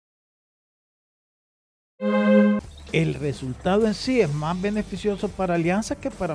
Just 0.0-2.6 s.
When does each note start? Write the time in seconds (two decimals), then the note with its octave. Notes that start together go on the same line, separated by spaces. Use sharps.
1.99 G#3 C5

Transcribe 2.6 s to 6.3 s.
el resultado en sí es más beneficioso para Alianza que para